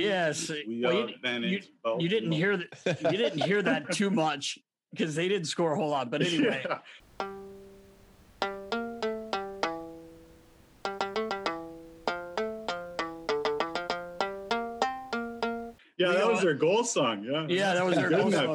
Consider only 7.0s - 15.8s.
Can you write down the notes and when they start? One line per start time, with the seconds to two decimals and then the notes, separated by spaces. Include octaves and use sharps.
7.20 G3
8.42 G3
8.72 A#3
9.02 A3
9.33 G3
9.63 E3
10.85 G3
11.01 G3
11.16 A3
11.31 G3
11.46 E3
12.07 F3
12.37 A3
12.68 F3
12.99 E3
13.29 D3
13.45 D3
13.60 E3
13.75 F3
13.90 F3
14.20 G3
14.51 A#3
14.82 C4
15.13 A#3
15.42 A#3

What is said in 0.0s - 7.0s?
yes. we Well, are you, Bandits. you- you didn't hear that. You didn't hear that too much because they didn't score a whole lot. But anyway, yeah,